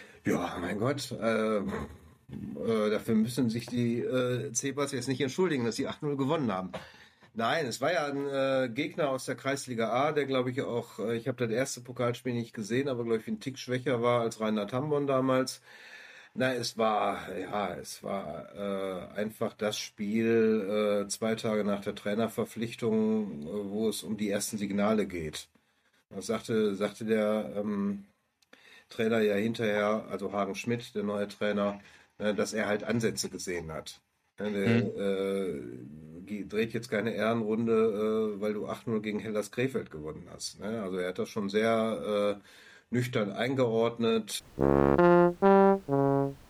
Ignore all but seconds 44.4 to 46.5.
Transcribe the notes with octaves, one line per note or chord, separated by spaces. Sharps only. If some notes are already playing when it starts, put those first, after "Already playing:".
C#2
F3
G3
C#3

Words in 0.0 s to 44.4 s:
Ja, mein Gott. Äh, äh, dafür müssen sich die äh, Zebras jetzt nicht entschuldigen, dass sie 8-0 gewonnen haben. Nein, es war ja ein äh, Gegner aus der Kreisliga A, der glaube ich auch, äh, ich habe das erste Pokalspiel nicht gesehen, aber glaube ich ein Tick schwächer war als Rainer Tambon damals. Na, es war, ja, es war äh, einfach das Spiel äh, zwei Tage nach der Trainerverpflichtung, äh, wo es um die ersten Signale geht. Das sagte, sagte der ähm, Trainer ja hinterher, also Hagen Schmidt, der neue Trainer, äh, dass er halt Ansätze gesehen hat. Ja, der äh, ge- dreht jetzt keine Ehrenrunde, äh, weil du 8-0 gegen Hellas Krefeld gewonnen hast. Ne? Also er hat das schon sehr äh, nüchtern eingeordnet.